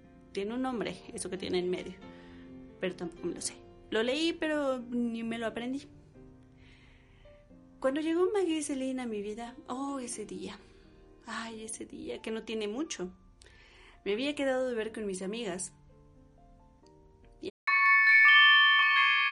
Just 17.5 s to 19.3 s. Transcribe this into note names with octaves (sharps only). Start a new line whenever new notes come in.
C#6 A6 C#7
C#7
A6 C#7 D7
D6 G7
C#6 G7
G#6 C7 D#7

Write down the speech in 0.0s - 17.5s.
tiene un nombre, eso que tiene en medio. Pero tampoco me lo sé. Lo leí, pero ni me lo aprendí. Cuando llegó Maggie Celine a mi vida, oh, ese día, ay, ese día que no tiene mucho, me había quedado de ver con mis amigas. Y